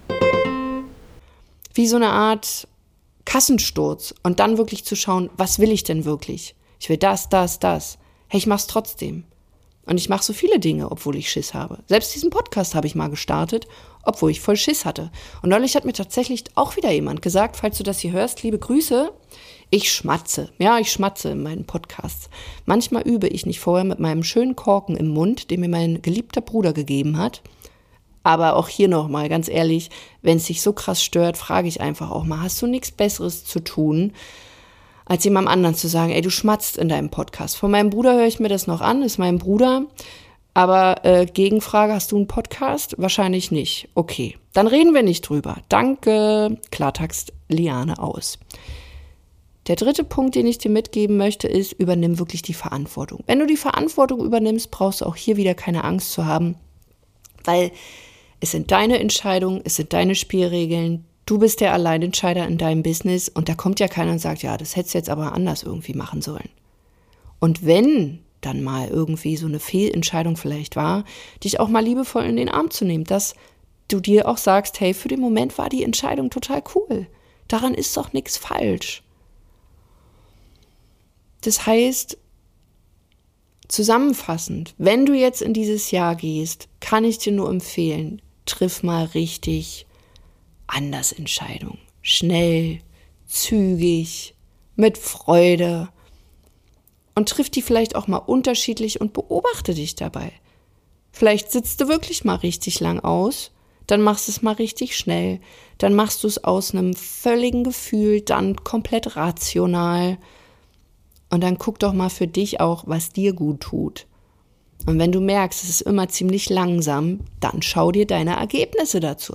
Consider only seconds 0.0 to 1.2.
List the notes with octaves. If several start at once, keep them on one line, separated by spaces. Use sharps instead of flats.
C5
C5
C5
C4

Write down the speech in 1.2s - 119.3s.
Wie so eine Art Kassensturz und dann wirklich zu schauen, was will ich denn wirklich? Ich will das, das, das. Hey, ich mach's trotzdem. Und ich mache so viele Dinge, obwohl ich Schiss habe. Selbst diesen Podcast habe ich mal gestartet, obwohl ich voll Schiss hatte. Und neulich hat mir tatsächlich auch wieder jemand gesagt, falls du das hier hörst, liebe Grüße, ich schmatze. Ja, ich schmatze in meinen Podcasts. Manchmal übe ich nicht vorher mit meinem schönen Korken im Mund, den mir mein geliebter Bruder gegeben hat. Aber auch hier nochmal, ganz ehrlich, wenn es dich so krass stört, frage ich einfach auch mal, hast du nichts Besseres zu tun, als jemandem anderen zu sagen, ey, du schmatzt in deinem Podcast. Von meinem Bruder höre ich mir das noch an, ist mein Bruder. Aber äh, Gegenfrage, hast du einen Podcast? Wahrscheinlich nicht. Okay, dann reden wir nicht drüber. Danke, Klartext Liane aus. Der dritte Punkt, den ich dir mitgeben möchte, ist, übernimm wirklich die Verantwortung. Wenn du die Verantwortung übernimmst, brauchst du auch hier wieder keine Angst zu haben, weil es sind deine Entscheidungen, es sind deine Spielregeln. Du bist der Alleinentscheider in deinem Business und da kommt ja keiner und sagt, ja, das hättest du jetzt aber anders irgendwie machen sollen. Und wenn dann mal irgendwie so eine Fehlentscheidung vielleicht war, dich auch mal liebevoll in den Arm zu nehmen, dass du dir auch sagst, hey, für den Moment war die Entscheidung total cool. Daran ist doch nichts falsch. Das heißt, zusammenfassend, wenn du jetzt in dieses Jahr gehst, kann ich dir nur empfehlen, triff mal richtig anders Entscheidungen. Schnell, zügig, mit Freude. Und triff die vielleicht auch mal unterschiedlich und beobachte dich dabei. Vielleicht sitzt du wirklich mal richtig lang aus, dann machst du es mal richtig schnell, dann machst du es aus einem völligen Gefühl, dann komplett rational und dann guck doch mal für dich auch, was dir gut tut. Und wenn du merkst, es ist immer ziemlich langsam, dann schau dir deine Ergebnisse dazu